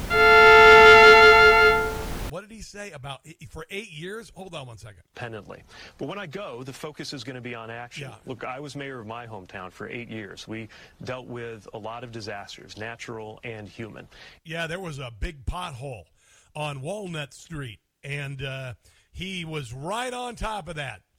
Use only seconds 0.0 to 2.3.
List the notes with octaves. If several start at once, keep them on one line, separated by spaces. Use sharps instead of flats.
A4 F5